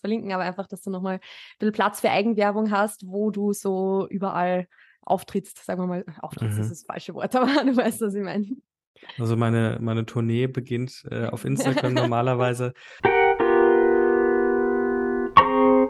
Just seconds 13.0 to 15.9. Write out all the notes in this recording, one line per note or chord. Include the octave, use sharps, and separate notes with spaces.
G4 A#4 F#5 G5
B3 F4 G4 A#4
C4 G#4 C5 A#5 C#6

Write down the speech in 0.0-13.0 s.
verlinken, aber einfach, dass du nochmal ein bisschen Platz für Eigenwerbung hast, wo du so überall auftrittst, sagen wir mal, auftrittst mhm. ist das falsche Wort, aber du weißt, was ich meine. Also meine, meine Tournee beginnt äh, auf Instagram normalerweise.